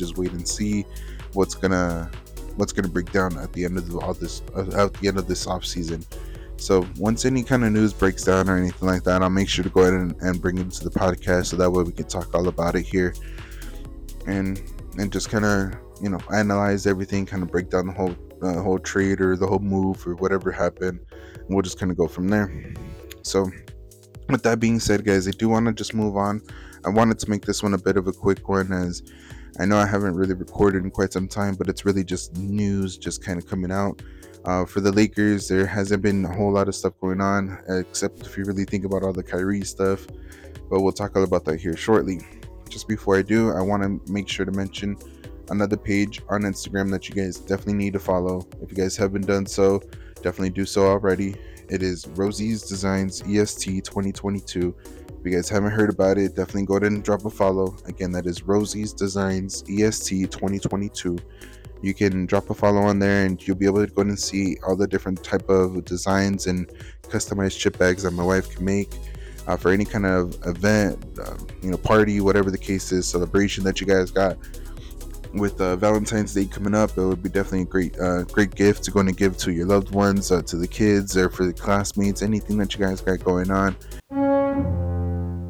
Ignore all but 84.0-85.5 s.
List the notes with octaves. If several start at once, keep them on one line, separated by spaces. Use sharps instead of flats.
C#4
F2